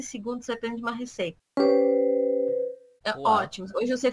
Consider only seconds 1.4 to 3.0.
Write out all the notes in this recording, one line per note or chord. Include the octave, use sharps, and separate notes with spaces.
C#4 G4 B4 C5